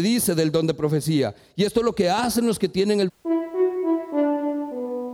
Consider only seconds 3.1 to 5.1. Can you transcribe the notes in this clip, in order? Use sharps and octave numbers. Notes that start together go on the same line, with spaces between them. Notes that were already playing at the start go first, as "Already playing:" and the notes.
E4
F#4
E4
D4
D4
B3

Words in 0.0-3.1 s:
dice del don de profecía, y esto es lo que hacen los que tienen el